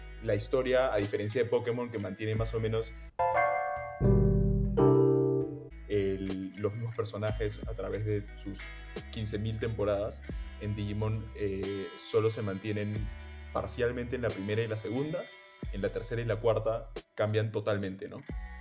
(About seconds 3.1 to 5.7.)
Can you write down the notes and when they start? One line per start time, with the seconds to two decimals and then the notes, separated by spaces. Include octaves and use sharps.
3.19 C5 F5 A5 B5
3.35 D5 F5 F#5 C#6 G6 C7
4.01 G#1 B2 G3
4.77 C3 D4 E4 G4 A4 A#4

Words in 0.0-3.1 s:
la historia, a diferencia de Pokémon, que mantiene más o menos